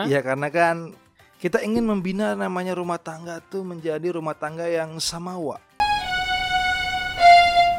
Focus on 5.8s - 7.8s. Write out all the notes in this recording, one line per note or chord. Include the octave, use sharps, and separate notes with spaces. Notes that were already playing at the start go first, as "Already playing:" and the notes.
Already playing: G#5
F#5
F5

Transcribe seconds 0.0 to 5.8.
Iya karena kan kita ingin membina namanya rumah tangga tuh menjadi rumah tangga yang samawa.